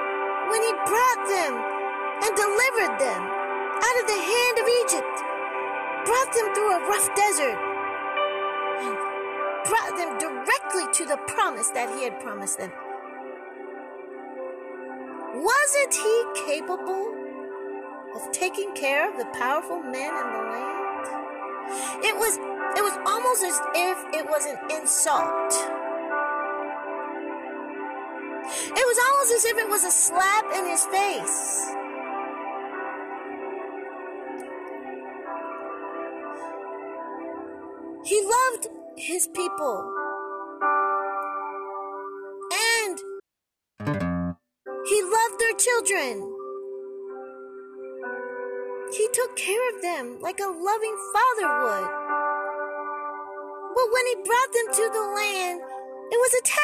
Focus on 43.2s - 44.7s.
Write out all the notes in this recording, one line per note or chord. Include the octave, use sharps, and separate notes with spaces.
G#2
D3
G2
F2